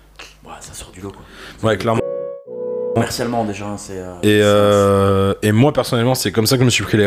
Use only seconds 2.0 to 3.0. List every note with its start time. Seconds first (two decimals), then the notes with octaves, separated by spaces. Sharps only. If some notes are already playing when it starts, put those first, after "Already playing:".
Already playing: D#2 D3 F#3 B4 C#5
2.47 B2 F#3 A3 A4 B4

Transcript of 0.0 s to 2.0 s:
ouais, ça sort du lot quoi. ouais, clairement.